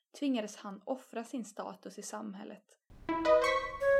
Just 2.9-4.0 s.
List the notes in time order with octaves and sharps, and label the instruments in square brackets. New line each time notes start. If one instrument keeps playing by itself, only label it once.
[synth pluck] E4
B4 D#5
C5 C#6 B6
[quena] C#5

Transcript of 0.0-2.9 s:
tvingades han offra sin status i samhället